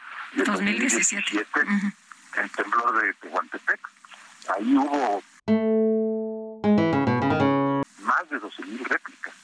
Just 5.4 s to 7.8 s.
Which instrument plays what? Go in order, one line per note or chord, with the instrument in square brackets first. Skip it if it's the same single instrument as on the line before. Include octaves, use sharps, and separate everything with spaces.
[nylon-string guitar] A3
G#3
E3
C#3
B2
C#3
D#3
C#3